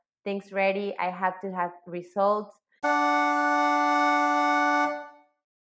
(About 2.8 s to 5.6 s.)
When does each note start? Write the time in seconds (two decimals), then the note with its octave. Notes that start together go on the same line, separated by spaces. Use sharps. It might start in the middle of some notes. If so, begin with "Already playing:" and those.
2.84 D4 F#5